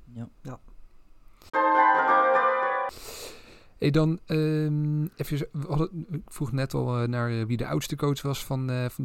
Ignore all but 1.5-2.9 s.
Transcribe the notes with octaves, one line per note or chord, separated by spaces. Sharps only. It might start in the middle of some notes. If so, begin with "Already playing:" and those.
D#4 C5 A5 C6
F#5 G5 A5 B5
C4 D#4 A#4
A#3 C5 D6
B4 D5 D#6
C#5